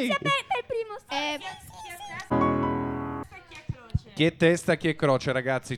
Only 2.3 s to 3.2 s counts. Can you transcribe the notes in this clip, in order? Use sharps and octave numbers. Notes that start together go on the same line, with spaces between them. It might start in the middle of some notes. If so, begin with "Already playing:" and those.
Already playing: E2 B2 G#3 C#4 B5
C#6
B5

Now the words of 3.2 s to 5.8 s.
Chi è testa, chi è croce, ragazzi?